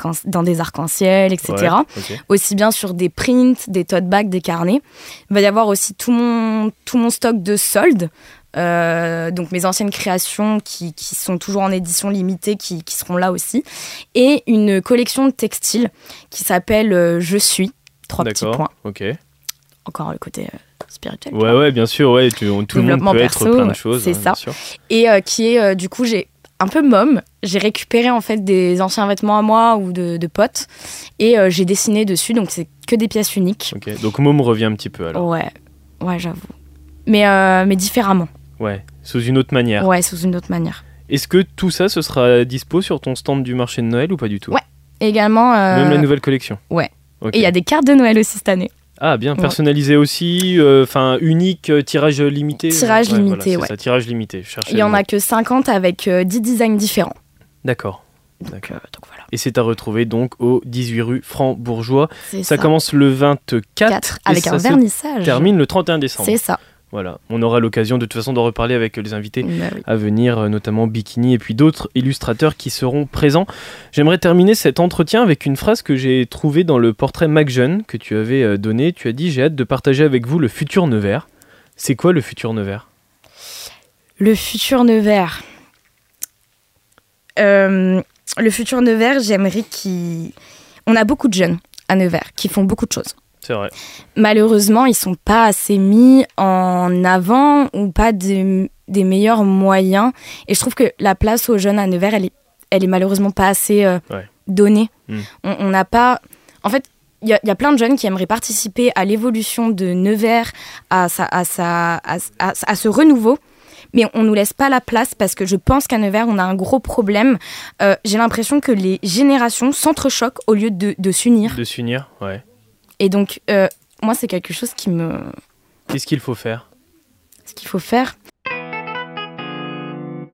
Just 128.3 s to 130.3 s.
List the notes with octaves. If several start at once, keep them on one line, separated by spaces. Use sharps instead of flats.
C5
E3 B3 B4
A4
A4
B4
G#4
D3 F3 B3 G#4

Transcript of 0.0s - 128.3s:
dans des arcs-en-ciel, etc Ouais, aussi bien sur des prints, des tote bags, des carnets. Il va y avoir aussi tout mon, tout mon stock de soldes. Euh, donc mes anciennes créations qui, qui sont toujours en édition limitée, qui, qui seront là aussi. Et une collection de textiles qui s'appelle euh, Je suis. Trois petits points. Ok. Encore le côté euh, spirituel. Ouais, ouais, bien sûr. Ouais, tu- on- tout le monde peut être perso, plein de choses. c'est hein, ça. Et qui est, du coup, j'ai un peu môme. J'ai récupéré en fait des anciens vêtements à moi ou de, de potes. Et j'ai dessiné dessus. Donc c'est que des pièces uniques. Ok. Donc Mom revient un petit peu alors. Ouais, ouais, j'avoue. Mais, mais différemment. Ouais. Sous une autre manière. Ouais, sous une autre manière. Est-ce que tout ça, ce sera dispo sur ton stand du marché de Noël ou pas du tout? Ouais. Également. euh, Même la nouvelle collection? Ouais. Et il y a des cartes de Noël aussi cette année. Ah, bien, Ouais. personnalisé aussi, euh, enfin unique, euh, tirage limité. Tirage Ouais, limité, voilà, c'est ouais. ça, tirage limité. Il y en a que 50 avec euh, 10 designs différents. D'accord. Donc, euh, donc voilà. Et c'est à retrouver donc au 18 rue Franc-Bourgeois. Ça, ça. commence le 24 4 et avec ça un se vernissage. termine le 31 décembre. C'est ça. Voilà, on aura l'occasion de toute façon d'en reparler avec les invités Bah oui. à venir, euh, notamment Bikini et puis d'autres illustrateurs qui seront présents. J'aimerais terminer cet entretien avec une phrase que j'ai trouvée dans le portrait Mac Jeune que tu avais euh, donné. Tu as dit J'ai hâte de partager avec vous le futur Nevers. C'est quoi le futur Nevers? Le futur Nevers. Euh, le futur Nevers, j'aimerais qu'il. On a beaucoup de jeunes à Nevers qui font beaucoup de choses. C'est vrai. malheureusement, ils sont pas assez mis en avant ou pas des, des meilleurs moyens. Et je trouve que la place aux jeunes à Nevers, elle est, elle est malheureusement pas assez euh, Ouais. donnée. Mm. On n'a pas, en fait, il y, a- il y a plein de jeunes qui aimeraient participer à l'évolution de Nevers, à, sa, à, sa, à, à- à ce renouveau. Mais on nous laisse pas la place parce que je pense qu'à Nevers, on a un gros problème. Euh, J'ai l'impression que les générations s'entrechoquent au lieu de, de s'unir. De s'unir, ouais. Et donc, euh, moi, c'est quelque chose qui me, Qu'est-ce qu'il faut faire? Ce qu'il faut faire.